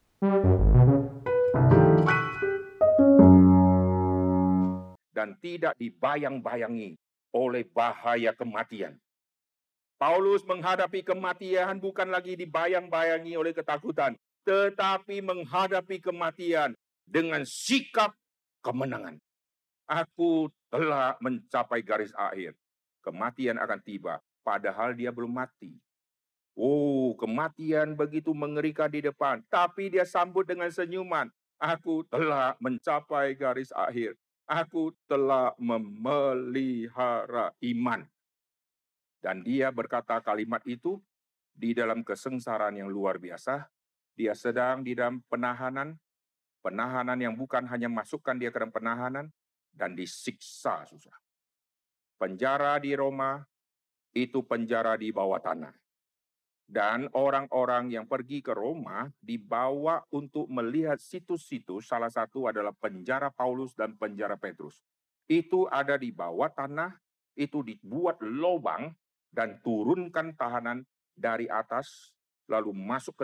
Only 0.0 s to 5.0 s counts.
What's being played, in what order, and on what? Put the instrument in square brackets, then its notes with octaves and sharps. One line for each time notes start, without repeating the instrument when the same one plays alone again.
[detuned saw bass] G3
F#2
G#1
B2
C#3
[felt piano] B4
G1 C2
D3 D#3 F3 A3 E4 G4
C#6 E6 F#6 B6 D#7
G4
D#5
C#4
F#2